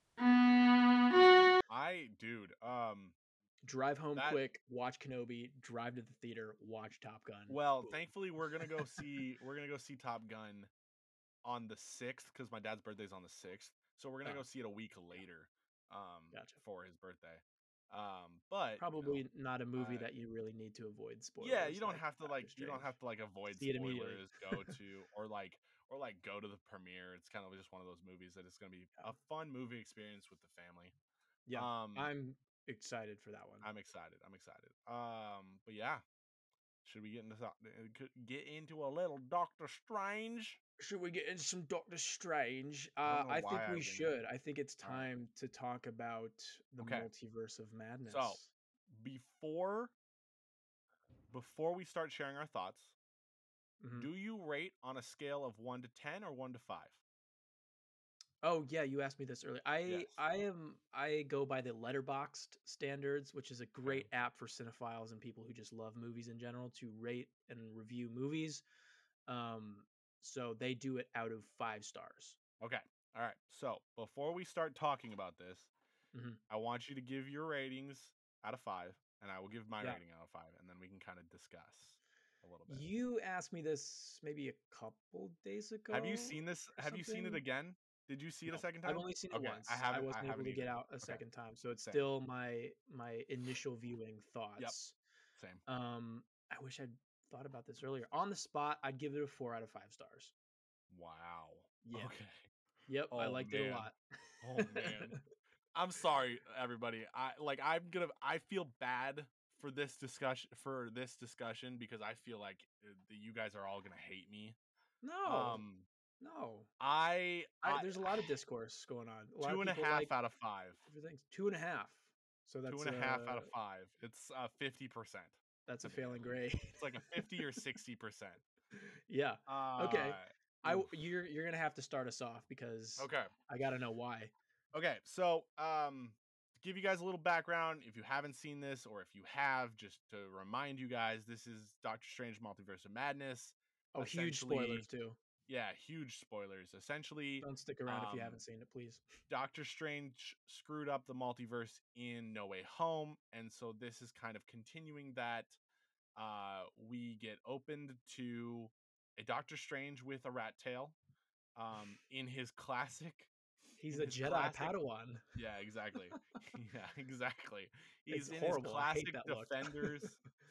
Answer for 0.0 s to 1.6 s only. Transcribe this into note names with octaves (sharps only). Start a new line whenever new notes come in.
B3
F#4